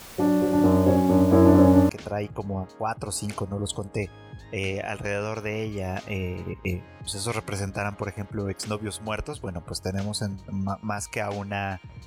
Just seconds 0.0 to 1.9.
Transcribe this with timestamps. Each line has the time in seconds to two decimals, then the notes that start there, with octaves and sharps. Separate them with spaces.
0.18 F#3 D4
0.42 F#3
0.53 D4
0.63 F#2
0.86 F#3 C#4
1.09 F#2 D4
1.31 F#2 E4
1.45 D4
1.54 F#2
1.59 C#4
1.73 D4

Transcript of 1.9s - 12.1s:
que trae como a cuatro o cinco, no los conté, alrededor de ella, pues esos representarán, por ejemplo, exnovios muertos, bueno, pues tenemos más que a una